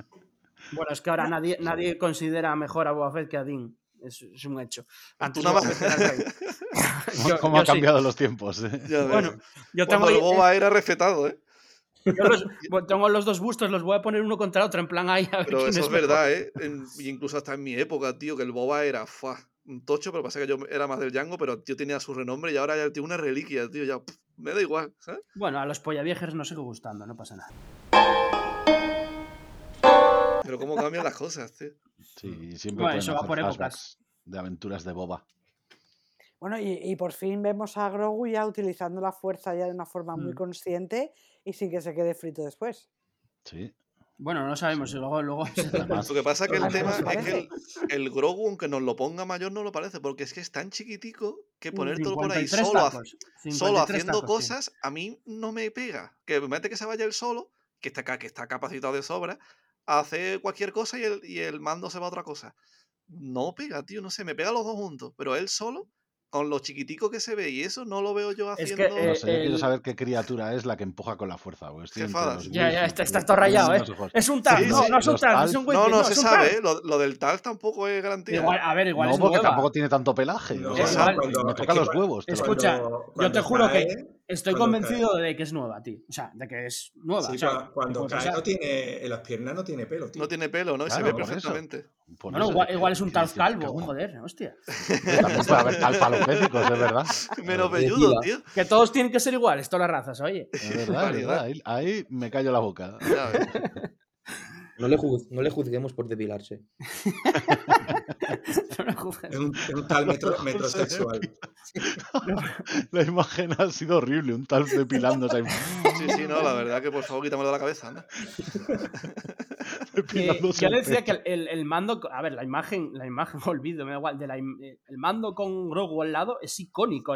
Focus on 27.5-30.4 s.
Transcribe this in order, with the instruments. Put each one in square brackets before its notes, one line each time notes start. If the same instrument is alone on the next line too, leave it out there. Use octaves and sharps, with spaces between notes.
[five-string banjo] A#4 C5 G#5 A5
G#4
D#4
C4 D4 B4 C#5